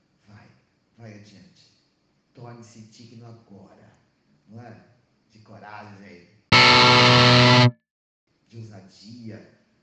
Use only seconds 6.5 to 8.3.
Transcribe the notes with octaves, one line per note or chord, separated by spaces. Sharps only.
B2 A4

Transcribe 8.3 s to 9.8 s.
de ousadia,